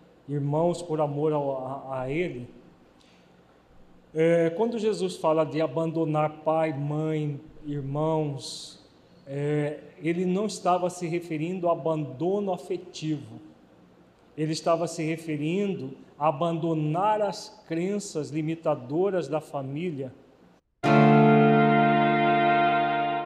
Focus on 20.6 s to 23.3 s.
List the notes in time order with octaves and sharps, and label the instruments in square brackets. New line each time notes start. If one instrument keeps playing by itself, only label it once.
[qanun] D3 A3 C#4 [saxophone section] D#3 F4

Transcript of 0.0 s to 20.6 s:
irmãos por amor a, a Ele é, quando Jesus fala de abandonar pai, mãe, irmãos, é, ele não estava se referindo ao abandono afetivo, ele estava se referindo a abandonar as crenças limitadoras da família